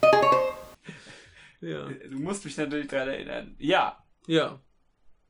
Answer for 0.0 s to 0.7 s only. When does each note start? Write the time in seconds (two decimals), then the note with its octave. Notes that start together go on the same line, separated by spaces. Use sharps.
0.03 D#5
0.13 G#4
0.22 C#5
0.32 C5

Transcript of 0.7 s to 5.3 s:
ja. Du musst mich natürlich dran erinnern. Ja, Ja.